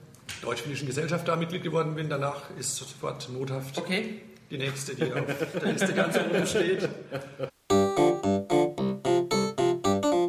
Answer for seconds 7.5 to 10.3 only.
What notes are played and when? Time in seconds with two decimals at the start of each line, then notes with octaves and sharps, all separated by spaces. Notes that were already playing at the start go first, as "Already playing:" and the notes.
7.70 G2 G4
7.97 D3 F3
8.24 G2
8.50 D3 F3
8.78 C2
9.05 C3 F3
9.31 C2 A4
9.58 C3 F3
9.84 G2 G4
10.03 D4
10.12 F3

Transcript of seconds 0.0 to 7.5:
Deutsch-Finnischen Gesellschaft da Mitglied geworden bin. Danach ist sofort Nothaft Okay. die nächste, die auf der Liste ganz oben steht.